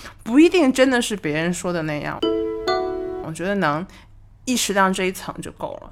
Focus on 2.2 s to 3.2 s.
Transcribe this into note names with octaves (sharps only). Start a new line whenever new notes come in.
E4 A4
F#4 E5 D6 F#6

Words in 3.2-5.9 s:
我觉得能意识到这一层就够了。